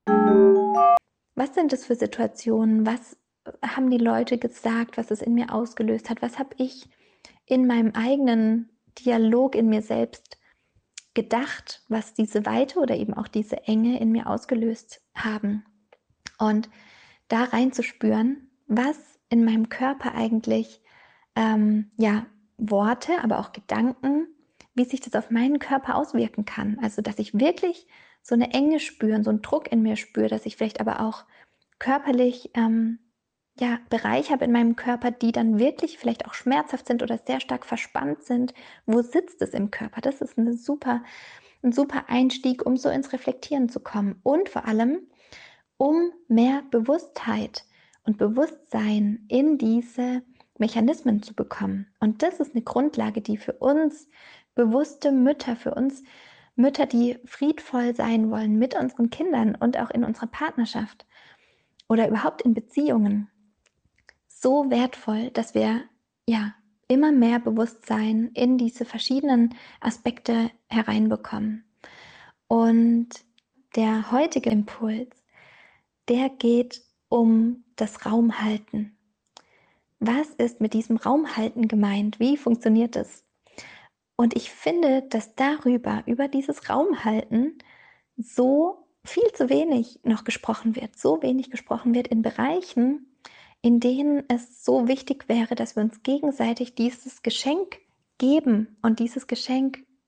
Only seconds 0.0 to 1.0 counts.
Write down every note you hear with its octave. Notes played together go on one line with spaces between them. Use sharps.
G3 A3 D4 G#4 G5 E6
A3 G4 D#5
G#5
F5 D6